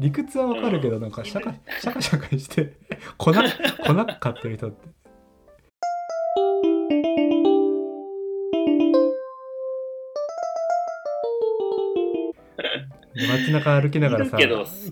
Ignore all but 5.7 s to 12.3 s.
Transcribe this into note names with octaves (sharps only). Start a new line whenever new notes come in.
F5
E5
G4
E4
D4
E4
D4
E4
G4
E4
D4
E4
C5
D5
E5
F5
E5
E5
F5
E5
D5
A#4
A4
G4
A4
G4
F4
E4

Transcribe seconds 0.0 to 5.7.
理屈はわかるけど、なんかシャカシャカシャカして粉粉買ってる人って。